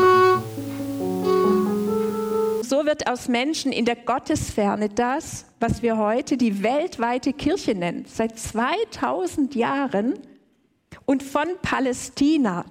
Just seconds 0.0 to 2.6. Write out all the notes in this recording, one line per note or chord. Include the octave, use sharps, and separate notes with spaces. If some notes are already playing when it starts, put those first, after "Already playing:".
Already playing: A2 F#4
A2
A2
C#4
C#4
F#3
F#4 G#4
G#3
G#4
A4
A4
A4